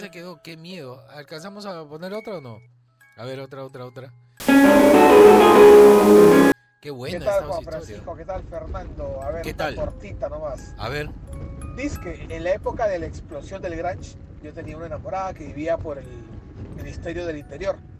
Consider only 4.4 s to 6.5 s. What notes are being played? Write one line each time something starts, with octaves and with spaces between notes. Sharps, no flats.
C#4
G#2 D4
C#4
G#2 F#4 A4
G#2 G#4 B4
G#2 F#4 A4
G#3 F4 G#4
C#4 G#4 B4
G#3
G#2
G#2
F3
C#4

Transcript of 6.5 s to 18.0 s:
Qué ¿Qué buena tal, Juan. Francisco? ¿Qué tal, Fernando? A ver, ¿Qué una tal? cortita nomás. A ver, Dice que en la época de la explosión del Grange, yo tenía una enamorada que vivía por el Ministerio del Interior.